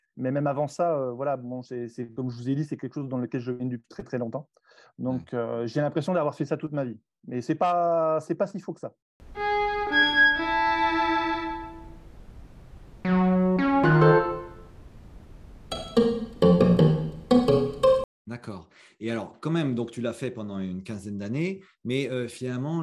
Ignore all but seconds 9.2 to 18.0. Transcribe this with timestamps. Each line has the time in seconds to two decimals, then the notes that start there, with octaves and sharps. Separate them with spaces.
9.38 G#4
9.90 D4 G#6
10.37 E4 A5
13.05 F#3
13.59 C#4
13.83 D#3 F4 F#6
14.01 A4 C5
15.72 E5
15.97 A#3
16.42 F2
16.61 A#1
16.79 D#2
17.31 B3
17.48 C#3
17.84 C5